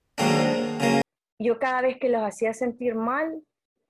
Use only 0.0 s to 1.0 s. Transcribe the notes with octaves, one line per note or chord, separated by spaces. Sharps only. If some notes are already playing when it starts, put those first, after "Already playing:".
G#2 D#3 F#3 A#3 D4
C#3 F#3 A#3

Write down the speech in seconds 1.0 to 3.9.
Yo cada vez que los hacía sentir mal,